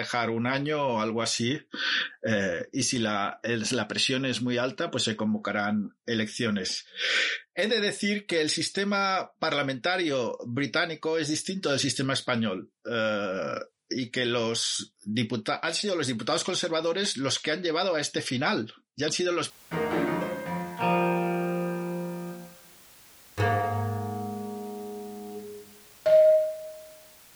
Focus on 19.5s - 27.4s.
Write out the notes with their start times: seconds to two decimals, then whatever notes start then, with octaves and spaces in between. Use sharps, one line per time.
19.71 E2 A2 A#3 D#4 A#4
19.90 D3 D#3 F3 F#3 A3 C#4
20.06 F2 G#2 D#4
20.21 C5
20.46 F2
20.79 F3 G3 A#3
23.38 G#2 A#3
26.06 D#5